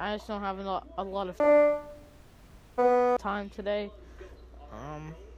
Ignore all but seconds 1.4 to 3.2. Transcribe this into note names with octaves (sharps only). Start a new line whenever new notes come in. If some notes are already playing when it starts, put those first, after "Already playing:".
Already playing: D4
B3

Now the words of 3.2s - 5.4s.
time today. Um,